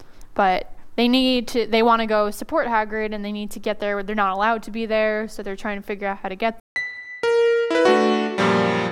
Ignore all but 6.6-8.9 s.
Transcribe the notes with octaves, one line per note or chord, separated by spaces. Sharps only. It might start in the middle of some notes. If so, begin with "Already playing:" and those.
B6
A#4
E4 B4
A3 D4 F#4
F#2 A#2 F3 G3